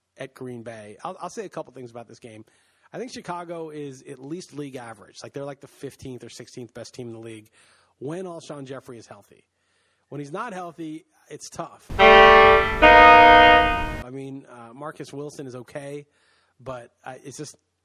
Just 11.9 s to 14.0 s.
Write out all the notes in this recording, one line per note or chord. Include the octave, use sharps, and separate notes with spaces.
G3 A3
A#3 B3 D#4